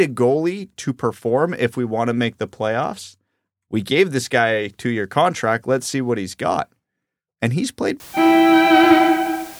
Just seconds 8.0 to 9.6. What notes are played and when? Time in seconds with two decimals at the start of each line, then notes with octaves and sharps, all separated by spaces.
8.15 E4 G5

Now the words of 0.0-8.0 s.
a goalie to perform if we want to make the playoffs. We gave this guy a two year contract. Let's see what he's got. And he's played